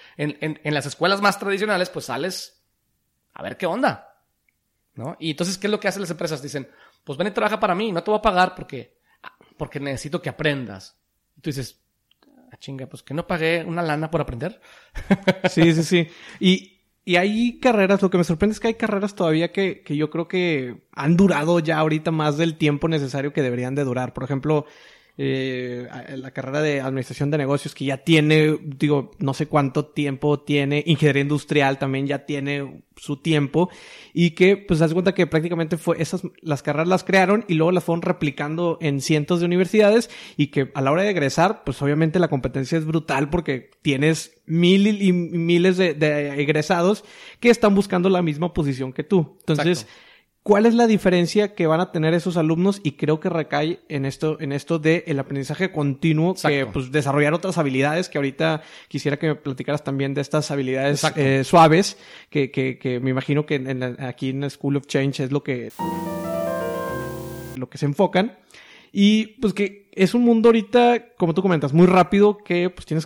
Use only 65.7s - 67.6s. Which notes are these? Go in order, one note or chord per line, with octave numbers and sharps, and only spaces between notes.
F2 E3 G3 A#3 A#5
D5
E5
D5
C5
A#4
C5
D2 C3 E3 C5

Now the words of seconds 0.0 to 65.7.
en, en, en las escuelas más tradicionales, pues sales a ver qué onda, ¿no? Y entonces, ¿qué es lo que hacen las empresas? Dicen, pues ven y trabaja para mí, no te voy a pagar porque, porque necesito que aprendas. Y tú dices, ah, chinga, pues que no pagué una lana por aprender. Sí, sí, sí. Y, y hay carreras, lo que me sorprende es que hay carreras todavía que, que yo creo que han durado ya ahorita más del tiempo necesario que deberían de durar. Por ejemplo, eh, la carrera de administración de negocios que ya tiene, digo, no sé cuánto tiempo tiene, ingeniería industrial también ya tiene su tiempo y que pues das cuenta que prácticamente fue esas, las carreras las crearon y luego las fueron replicando en cientos de universidades y que a la hora de egresar pues obviamente la competencia es brutal porque tienes mil y miles de, de egresados que están buscando la misma posición que tú. Entonces, ¿Cuál es la diferencia que van a tener esos alumnos? Y creo que recae en esto, en esto de el aprendizaje continuo, que pues desarrollar otras habilidades, que ahorita quisiera que me platicaras también de estas habilidades eh, suaves, que, que, que, me imagino que en, aquí en School of Change es lo que,